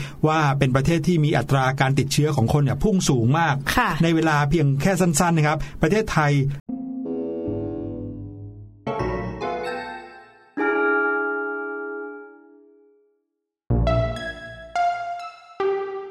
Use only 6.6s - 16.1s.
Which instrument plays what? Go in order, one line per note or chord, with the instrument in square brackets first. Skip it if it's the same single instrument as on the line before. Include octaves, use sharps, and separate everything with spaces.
[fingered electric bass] A#3 C4
[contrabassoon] E2
[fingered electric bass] G1 G#2 D4
[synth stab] C#3 A3 A#3 A4 C#5
A#1 D#3 F#3 A#5 B5 E7
A3 B3 F4 G#4
G5 A5 E6 A#6 C#7
[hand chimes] D4 E4 G#4 G#5 F6
[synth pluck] A#1
E5
G#6
F5
E6
G4